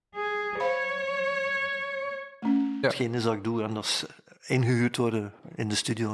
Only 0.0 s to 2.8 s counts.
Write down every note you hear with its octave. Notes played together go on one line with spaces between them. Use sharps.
G#4
C5 C#5 F5 B5
A3 C#4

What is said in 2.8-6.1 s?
Ja. hetgeen is dat ik doe. En dat is ingehuurd worden in de studio.